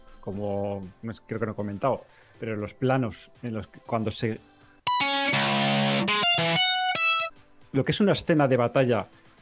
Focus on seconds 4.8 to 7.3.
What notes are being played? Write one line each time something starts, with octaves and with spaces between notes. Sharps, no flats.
B5
C#4
C#2
G#3
F5
E3
F#5
E5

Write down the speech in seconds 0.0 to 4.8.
como creo que no he comentado, pero los planos en los que cuando se